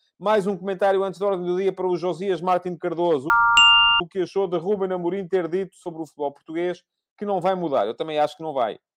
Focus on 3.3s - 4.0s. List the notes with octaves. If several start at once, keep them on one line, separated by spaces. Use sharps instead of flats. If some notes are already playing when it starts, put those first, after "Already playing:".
Already playing: A#5 D6 F6
F7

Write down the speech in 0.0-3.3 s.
Mais um comentário antes da ordem do dia para o Josias Martin Cardoso.